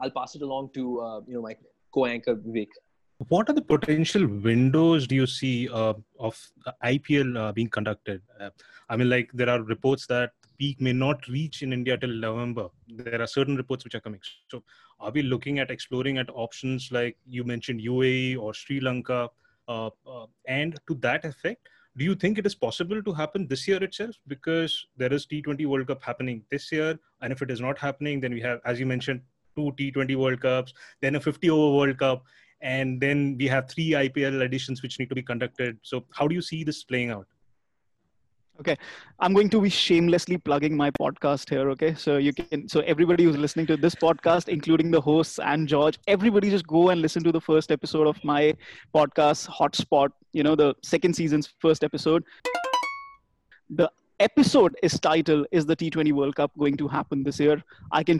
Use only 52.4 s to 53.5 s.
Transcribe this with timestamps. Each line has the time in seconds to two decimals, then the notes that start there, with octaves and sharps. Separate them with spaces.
52.45 B4
52.55 F5
52.64 C5
52.73 B5
52.83 C#6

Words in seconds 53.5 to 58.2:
The episode is titled "Is the T20 World Cup going to happen this year?" I can